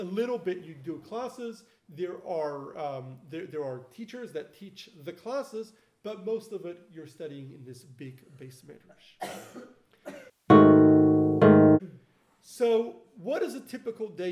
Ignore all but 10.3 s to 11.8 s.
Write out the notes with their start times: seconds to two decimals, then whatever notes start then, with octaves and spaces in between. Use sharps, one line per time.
10.50 G#2 D#3 A3 F#4
11.41 G#2 D#3 A3